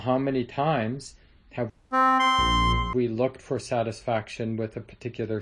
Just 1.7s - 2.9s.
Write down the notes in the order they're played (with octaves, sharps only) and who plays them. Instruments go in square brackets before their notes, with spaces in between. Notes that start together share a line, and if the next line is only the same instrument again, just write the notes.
[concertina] C4
C6
[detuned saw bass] A#1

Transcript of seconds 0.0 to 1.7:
how many times have